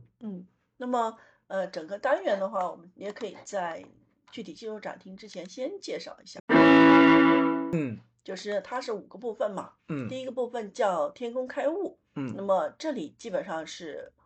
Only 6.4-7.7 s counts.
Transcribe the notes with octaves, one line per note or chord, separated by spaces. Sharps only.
E3 C#4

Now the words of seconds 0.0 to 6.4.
嗯，那么。呃，整个单元的话，我们也可以在具体进入展厅之前先介绍一下。